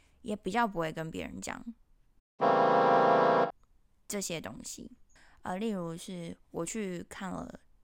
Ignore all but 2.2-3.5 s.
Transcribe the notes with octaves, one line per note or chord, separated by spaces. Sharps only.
C#3 E3 G3 A3 A#3 C4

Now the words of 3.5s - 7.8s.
这些东西。呃，例如是我去看了